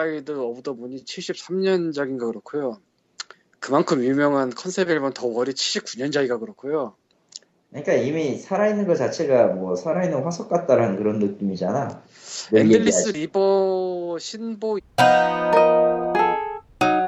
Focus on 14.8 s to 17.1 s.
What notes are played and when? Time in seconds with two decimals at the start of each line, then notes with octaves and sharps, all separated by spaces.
14.98 F3 B3 D#4
15.53 A#4 D#5
16.15 G#4 A4
16.81 F#3 D#4